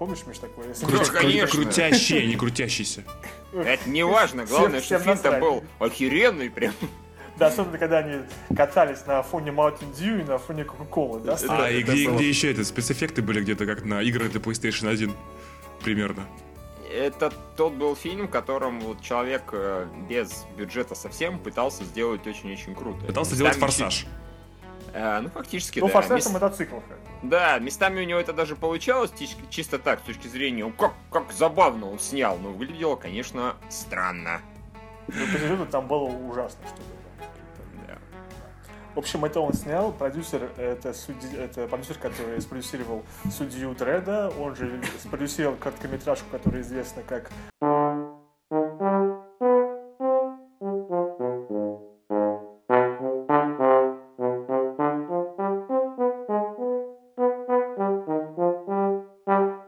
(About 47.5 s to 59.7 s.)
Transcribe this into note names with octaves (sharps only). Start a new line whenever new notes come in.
D3
D#3
G3
B3
C4
G3
F3
B2
G#2
G#2
B2
C3
D3
C3
B2
C3
D3
F3
G3
C4
B3
G#3
B3
B3
B3
G3
D#3
F3
G3
G3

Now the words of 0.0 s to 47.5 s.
Помнишь, Миш, Кру- кру- конечно. Крутящий, не крутящийся. Это не важно, главное, что фильм-то был охеренный прям. Да, особенно, когда они катались на фоне Mountain Dew и на фоне Кока-Колы, да? А, и где, где еще это? Спецэффекты были где-то как на игры для PlayStation 1. Примерно. Это тот был фильм, в котором вот человек э, без бюджета совсем пытался сделать очень-очень круто. Пытался сделать форсаж. чуть- Э, ну, фактически, Ну, да. форсаж Мес- на мотоциклах. Да, местами у него это даже получалось, чисто так, с точки зрения, ну, как, как забавно он снял, но выглядело, конечно, странно. Ну, по сюжету там было ужасно что-то. Да. В общем, это он снял. Продюсер это, судьи, это продюсер, который спродюсировал судью Дреда. Он же спродюсировал короткометражку, которая известна как